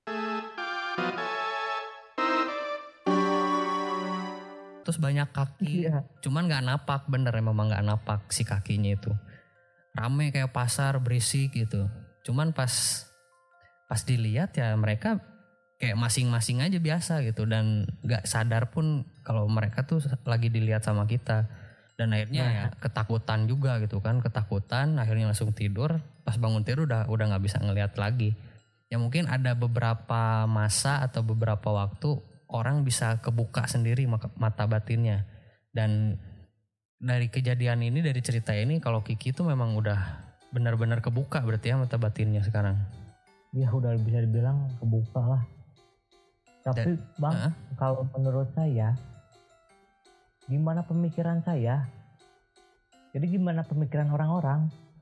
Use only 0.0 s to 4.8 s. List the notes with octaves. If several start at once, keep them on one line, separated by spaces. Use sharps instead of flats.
A3 G#4 E5
F4 G5 D6
F3 F#3 B3 F4 D#5
A4 C#5 E5 G#5
C4 D#4 E4 A#4 C5 E6
D5
F#3 D4 G4 B5 C#6